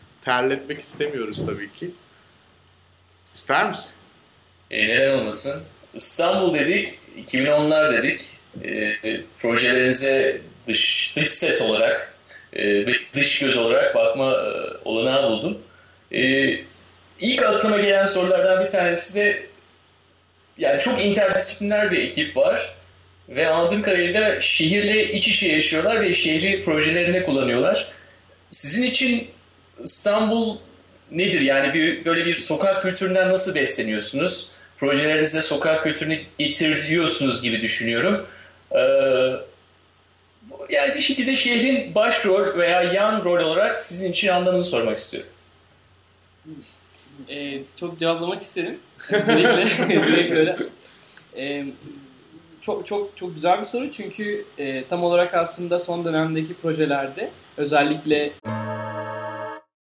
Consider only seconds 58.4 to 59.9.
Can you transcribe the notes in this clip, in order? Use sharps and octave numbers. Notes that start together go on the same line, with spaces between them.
A2 D#4 A4 C5 C#5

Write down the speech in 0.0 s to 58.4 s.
terletmek istemiyoruz tabii ki. İster misin? E, neden olmasın? İstanbul dedik, 2010'lar dedik. E, e, projelerinize dış, dış ses olarak, e, dış göz olarak bakma e, olanağı buldum. E, ilk aklıma gelen sorulardan bir tanesi de yani çok interdisipliner bir ekip var. Ve anladığım kadarıyla şehirle iç içe yaşıyorlar ve şehri projelerine kullanıyorlar. Sizin için İstanbul nedir? Yani bir, böyle bir sokak kültüründen nasıl besleniyorsunuz? projelerinize sokak kültürünü getiriyorsunuz gibi düşünüyorum. Ee, yani bir şekilde şehrin başrol veya yan rol olarak sizin için anlamını sormak istiyorum. Ee, çok cevaplamak isterim. Direkt, direkt öyle. Ee, çok çok çok güzel bir soru çünkü e, tam olarak aslında son dönemdeki projelerde özellikle